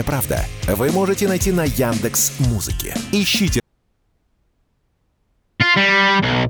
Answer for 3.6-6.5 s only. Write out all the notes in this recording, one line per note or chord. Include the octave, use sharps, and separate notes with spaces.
F4
G3
B1